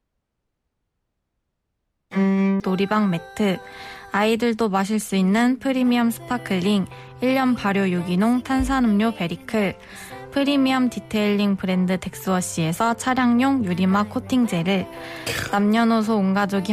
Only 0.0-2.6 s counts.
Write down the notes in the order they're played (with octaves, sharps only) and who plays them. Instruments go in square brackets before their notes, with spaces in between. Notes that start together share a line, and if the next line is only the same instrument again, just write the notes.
[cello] G3